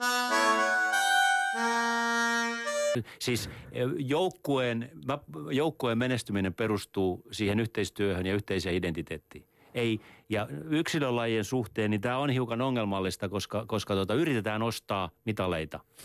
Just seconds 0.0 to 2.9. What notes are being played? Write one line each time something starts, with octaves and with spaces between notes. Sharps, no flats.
B3
A3 E4 C#5
F#5
F#5 G5
A#3
D5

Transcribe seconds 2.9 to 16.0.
siis joukkueen joukkojen menestyminen perustuu siihen yhteistyöhön ja yhteiseen identiteettiin. Ei, ja yksilölajien suhteen, niin tämä on hiukan ongelmallista, koska, koska tota, yritetään ostaa mitaleita.